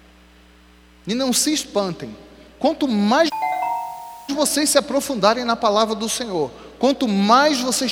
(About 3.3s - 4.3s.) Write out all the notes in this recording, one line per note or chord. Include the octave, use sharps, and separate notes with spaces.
A5
F#5
F5
A#5